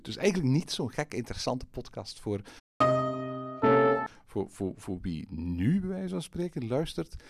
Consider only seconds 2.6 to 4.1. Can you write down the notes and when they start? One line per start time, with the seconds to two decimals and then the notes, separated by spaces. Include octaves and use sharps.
2.80 C3 D#5
3.63 C3 A#3 C#4 A4